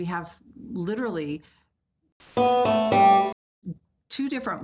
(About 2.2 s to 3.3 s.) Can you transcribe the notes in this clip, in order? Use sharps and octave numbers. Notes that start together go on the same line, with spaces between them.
B3
A3
G3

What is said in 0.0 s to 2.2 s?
we have literally